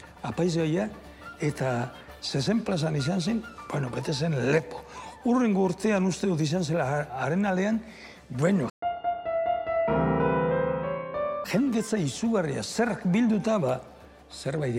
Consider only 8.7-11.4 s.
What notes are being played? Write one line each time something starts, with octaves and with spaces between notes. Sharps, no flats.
F5
F5
E5
F5
E5
D2 C3 E3 G3 C4 A#4
B4
C5
C#5
D5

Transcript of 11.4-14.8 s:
jendetza izugarria, zer bilduta ba, zerbait